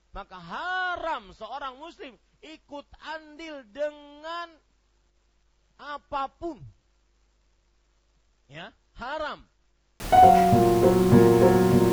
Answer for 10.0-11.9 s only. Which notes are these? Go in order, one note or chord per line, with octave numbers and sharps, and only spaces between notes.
F#5
F#3 F5
A#2
F#3
A#2
F#3
A#2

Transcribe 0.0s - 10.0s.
maka haram seorang muslim ikut andil dengan apa pun. Ya, haram.